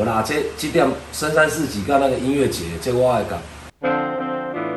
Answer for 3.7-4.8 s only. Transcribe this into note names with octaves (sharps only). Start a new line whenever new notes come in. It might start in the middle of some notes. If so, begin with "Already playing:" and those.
D3 F3 C4
D3 F3 C4
A2 E3 B3 D4 F4